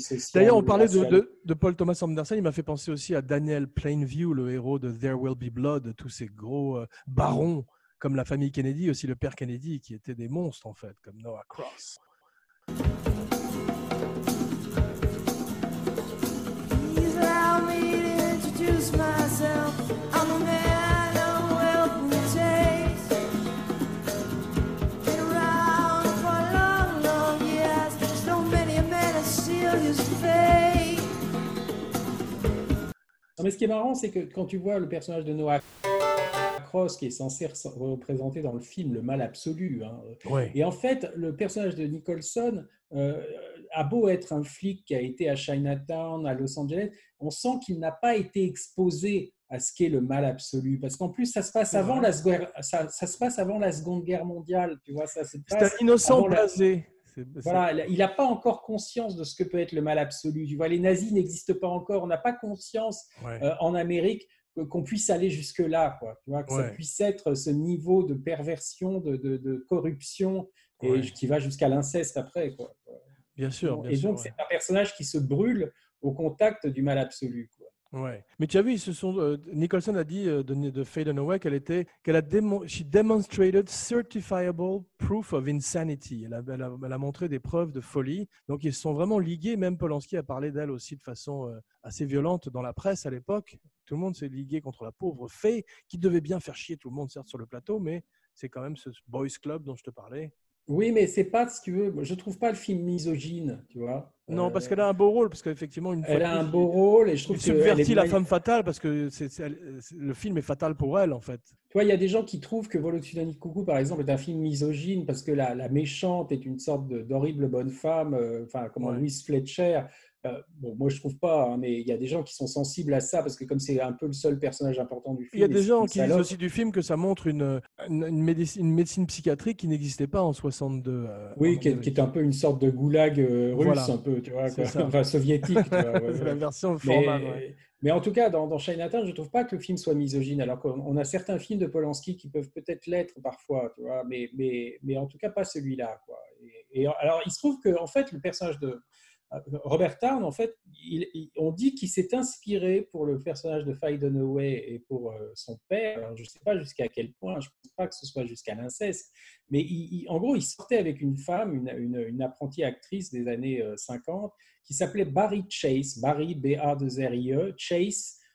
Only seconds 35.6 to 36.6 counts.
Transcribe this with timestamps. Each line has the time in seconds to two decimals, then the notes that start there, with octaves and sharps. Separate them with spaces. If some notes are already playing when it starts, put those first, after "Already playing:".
35.84 G3
36.00 D4 A4
36.17 F#3
36.33 A3 D4 G4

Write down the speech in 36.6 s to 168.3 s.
Cross, qui est censé re- représenter dans le film le mal absolu, hein, Ouais. Et en fait, le personnage de Nicholson euh, a beau être un flic qui a été à Chinatown, à Los Angeles, on sent qu'il n'a pas été exposé à ce qu'est le mal absolu. Parce qu'en plus, ça se passe avant la seconde, ça, ça se passe avant la Seconde Guerre mondiale. Tu vois, ça se C'est un innocent la- blasé. Voilà, il n'a pas encore conscience de ce que peut être le mal absolu. Tu vois, les nazis n'existent pas encore. On n'a pas conscience ouais. euh, en Amérique que- qu'on puisse aller jusque là, quoi. Tu vois, que ça puisse être ce niveau de perversion, de, de- de corruption et Ouais. qui va jusqu'à l'inceste après, quoi. Bien sûr. bien et donc c'est un personnage qui se brûle au contact du mal absolu, quoi. Ouais. Mais tu as vu, ils sont, euh, Nicholson a dit euh, de, de Faye Dunaway qu'elle était, qu'elle a she demonstrated certifiable proof of insanity. Elle a, montré des preuves de folie. Donc ils sont vraiment ligués. Même Polanski a parlé d'elle aussi de façon euh, assez violente dans la presse à l'époque. Tout le monde s'est ligué contre la pauvre Faye, qui devait bien faire chier tout le monde, certes, sur le plateau, mais c'est quand même ce boys club dont je te parlais. Oui, mais c'est pas, si tu veux, je trouve pas le film misogyne, tu vois. Non, Euh, parce qu'elle a un beau rôle, parce qu'effectivement, une elle a un beau rôle et je trouve que subvertit est la femme fatale parce que c'est- le film est fatal pour elle, en fait. Tu vois, il y a des gens qui trouvent que Volotsunani Coucou, par exemple, est un film misogyne parce que la, la méchante est une sorte d'horrible bonne femme, euh, enfin, comment Ouais. Louise Fletcher. Euh, bon, moi, je trouve pas, hein, mais il y a des gens qui sont sensibles à ça parce que comme c'est un peu le seul personnage important du film. Il y a des gens qui disent aussi du film que ça montre une, une, une médecine, une médecine psychiatrique qui n'existait pas en 62. euh, Oui, en qui est, Amérique. qui est un peu une sorte de goulag euh, russe, Voilà. un peu, tu vois, quoi. enfin soviétique. tu vois, ouais, C'est ouais. la version Mais, ouais. mais en tout cas, dans, dans Chinatown, je ne trouve pas que le film soit misogyne, alors qu'on on a certains films de Polanski qui peuvent peut-être l'être parfois, tu vois, mais, mais, mais en tout cas pas celui-là. Quoi. Et, et alors, il se trouve que en fait, le personnage de Robert Town, en fait, il- il- on dit qu'il s'est inspiré pour le personnage de Faye Dunaway et pour euh, son père. Alors, je ne sais pas jusqu'à quel point, je ne pense pas que ce soit jusqu'à l'inceste, mais il- en gros, il sortait avec une femme, une, une- une apprentie actrice des années euh, 50, qui s'appelait Barry Chase, Barry B-A-2-R-I-E, Chase,